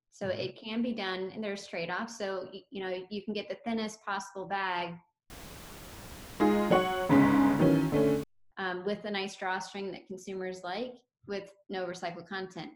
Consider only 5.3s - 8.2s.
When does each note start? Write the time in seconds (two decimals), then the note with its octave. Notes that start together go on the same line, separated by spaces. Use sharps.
6.40 G#3 D#4 F4 G#4
6.70 F#3 C#5 F#5 C#6
7.09 G1 G#2 C#3 G#3 C#4 B6
7.59 D#3 E3 F#3 C#4
7.92 D3 A3 C#4